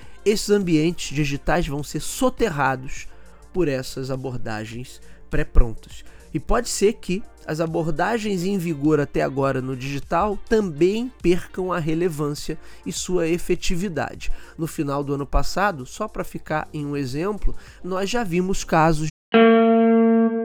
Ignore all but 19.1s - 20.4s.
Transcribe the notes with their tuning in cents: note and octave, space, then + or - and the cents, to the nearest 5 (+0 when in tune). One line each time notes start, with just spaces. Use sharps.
A#3 -45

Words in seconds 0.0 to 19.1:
esses ambientes digitais vão ser soterrados por essas abordagens pré-prontas. E pode ser que as abordagens em vigor até agora no digital também percam a relevância e sua efetividade. No final do ano passado, só para ficar em um exemplo, nós já vimos casos